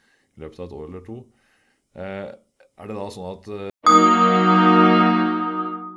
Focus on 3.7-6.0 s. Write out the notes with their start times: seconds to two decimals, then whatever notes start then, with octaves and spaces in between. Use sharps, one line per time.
3.86 F#3 A#3 D#4 D#6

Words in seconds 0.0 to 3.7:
i løpet av et år eller to, uh, er det da sånn at